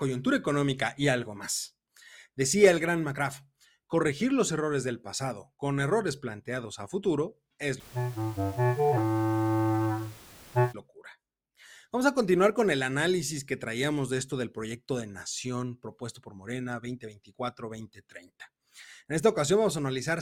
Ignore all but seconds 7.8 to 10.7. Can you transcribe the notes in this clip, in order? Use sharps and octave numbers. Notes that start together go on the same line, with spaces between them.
B2
A2
G2
B2
D3
B2
A2
B2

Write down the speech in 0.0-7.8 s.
coyuntura económica y algo más. Decía el gran McGrath, corregir los errores del pasado con errores planteados a futuro es